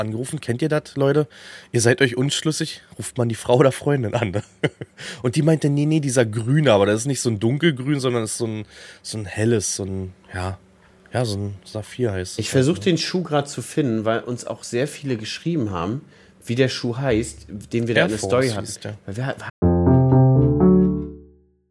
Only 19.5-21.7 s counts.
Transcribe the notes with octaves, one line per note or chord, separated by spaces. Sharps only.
F2
C3
C3
D2
F#3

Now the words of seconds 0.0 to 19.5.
angerufen. Kennt ihr das, Leute? Ihr seid euch unschlüssig, ruft man die Frau oder Freundin an. Ne? Und die meinte, nee, nee, dieser grüne, aber das ist nicht so ein dunkelgrün, sondern das ist so ein, so ein helles, so ein, ja, ja, so ein Saphir heißt es. Ich versuche halt, ne? den Schuh gerade zu finden, weil uns auch sehr viele geschrieben haben, wie der Schuh heißt, den wir Air da in der Story hatten. Weil wir, wir,